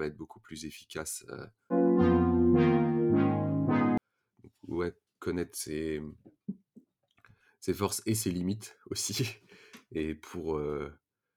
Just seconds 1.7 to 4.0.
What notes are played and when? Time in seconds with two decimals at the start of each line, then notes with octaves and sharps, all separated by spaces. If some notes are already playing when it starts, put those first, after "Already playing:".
Already playing: F#3 A#3 C#4 F4 B4
1.96 F2 F3 B3 F4
2.53 D#3 A#3 F4 A#4
3.09 G#2 D#3 G#3 C#4
3.66 A#2 G#3 B3 D#4 G#4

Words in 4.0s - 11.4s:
donc ouais, connaître ses, ses forces et ses limites aussi et pour, heu,